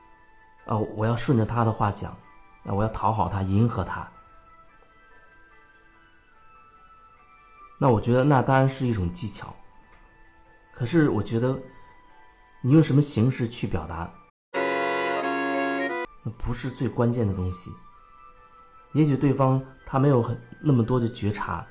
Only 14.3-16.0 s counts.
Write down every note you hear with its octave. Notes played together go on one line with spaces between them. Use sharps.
F#2 C#3 F#3 C#4 F4 B4
D#5
F#2 C#3 F#3 C#4 F4 C#5
C#5
A#4
B3 F4 B4